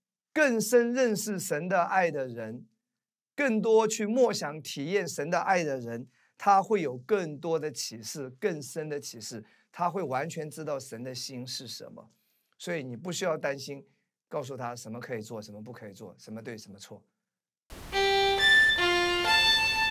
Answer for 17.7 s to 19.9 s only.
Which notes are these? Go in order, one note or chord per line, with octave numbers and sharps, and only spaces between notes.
G4
A6
F4
A5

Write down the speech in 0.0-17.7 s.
更深认识神的爱的人，更多去默想体验神的爱的人，他会有更多的启示，更深的启示。他会完全知道神的心是什么，所以你不需要担心，告诉他什么可以做，什么不可以做，什么对，什么错。